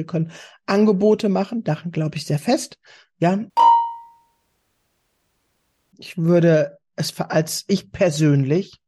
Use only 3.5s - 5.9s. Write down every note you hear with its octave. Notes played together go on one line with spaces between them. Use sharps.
A#5 B5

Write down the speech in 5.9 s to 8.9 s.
ich würde es als ich persönlich,